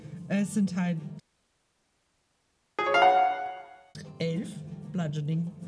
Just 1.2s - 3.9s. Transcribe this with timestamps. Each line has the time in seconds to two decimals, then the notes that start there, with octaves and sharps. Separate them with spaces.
2.79 G#4
2.86 C#5
2.94 F5
3.02 F#5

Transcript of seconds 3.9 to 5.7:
elf Bludgeoning